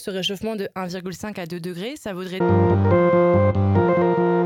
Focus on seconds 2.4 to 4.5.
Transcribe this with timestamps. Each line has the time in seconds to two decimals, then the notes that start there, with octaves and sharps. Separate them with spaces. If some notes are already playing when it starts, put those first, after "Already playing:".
Already playing: F3 A#4
2.49 G2
2.70 G2
2.85 A#4
2.91 F3 C5
3.13 F3
3.34 G2
3.55 G2
3.75 F3 A#4
3.88 C5
3.97 F3 A#4
4.17 F3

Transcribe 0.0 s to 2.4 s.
ce réchauffement de 1,5 à 2 degrés, ça voudrait